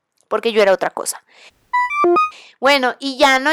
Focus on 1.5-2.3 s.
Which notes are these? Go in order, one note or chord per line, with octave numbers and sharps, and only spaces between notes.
B5
D6
F4
D#6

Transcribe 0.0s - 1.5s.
Porque yo era otra cosa.